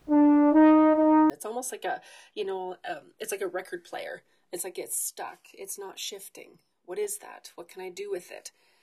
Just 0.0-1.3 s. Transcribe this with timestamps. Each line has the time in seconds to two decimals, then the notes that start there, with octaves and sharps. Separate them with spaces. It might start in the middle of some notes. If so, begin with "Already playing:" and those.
0.10 D4
0.53 D#4
0.96 D#4